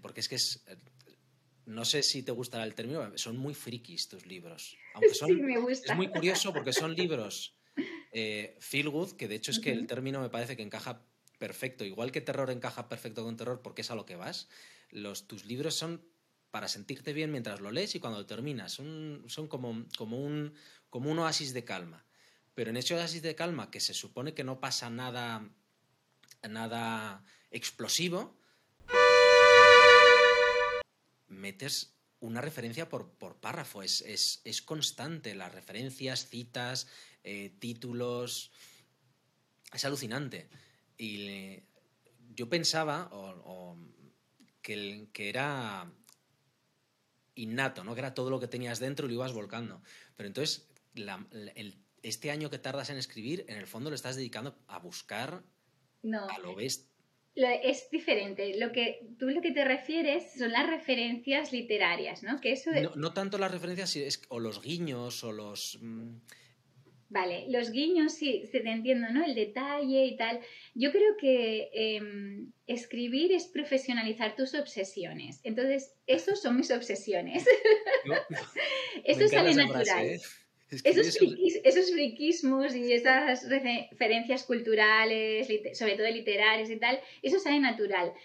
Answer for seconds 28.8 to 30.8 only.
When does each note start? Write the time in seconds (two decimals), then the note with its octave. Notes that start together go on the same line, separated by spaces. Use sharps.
28.91 B4 D5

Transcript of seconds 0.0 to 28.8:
Porque es que es... No sé si te gustará el término, son muy frikis tus libros. Aunque son, Es muy curioso porque son libros eh, feel good, que de hecho es que el término me parece que encaja perfecto. Igual que terror encaja perfecto con terror porque es a lo que vas. Los, tus libros son para sentirte bien mientras lo lees y cuando lo terminas. Son, son como, como, un, como un oasis de calma. Pero en ese oasis de calma, que se supone que no pasa nada, nada explosivo,